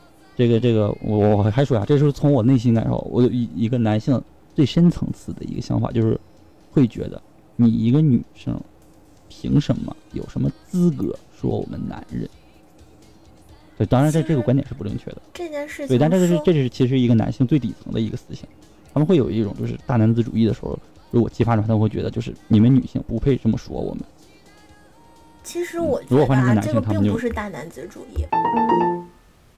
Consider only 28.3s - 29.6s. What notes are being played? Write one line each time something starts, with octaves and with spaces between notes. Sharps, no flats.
E3 A5
A#5
A#3 A5
F3 A#5
A5